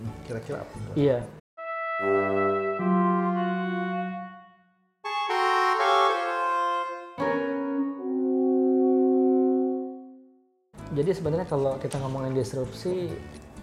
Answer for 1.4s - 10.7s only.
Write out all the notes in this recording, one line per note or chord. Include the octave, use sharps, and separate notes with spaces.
E5
G2 G4
F#3 F4 G4 C6
F#4 F5
G#4 A5 C#6
F#4 A4 G5 A#5 C6
G4 A4 C#5 F5 G#5 C#6
F4 C5
B3 C#4 A#4
C4 F#4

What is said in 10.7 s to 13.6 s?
jadi sebenarnya kalau kita ngomongin disrupsi